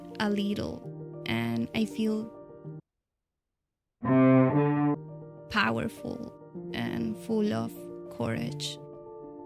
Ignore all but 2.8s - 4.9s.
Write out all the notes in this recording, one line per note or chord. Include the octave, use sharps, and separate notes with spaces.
C3
D3